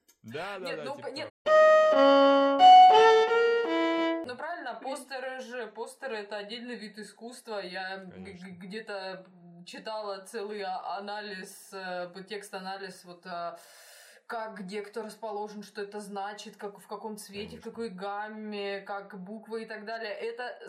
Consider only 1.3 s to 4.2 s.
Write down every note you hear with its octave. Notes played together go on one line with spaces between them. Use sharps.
D#5
C#4
F#5
A4
A#4
E4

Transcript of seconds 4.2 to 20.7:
ну правильно, постеры же, постеры это отдельный вид искусства. Я г- Конечно. г- где-то читала целый а- анализ, э, текст-анализ, вот а, как, где кто расположен, что это значит, как, в каком цвете, в Конечно. какой гамме, как буквы и так далее. Это,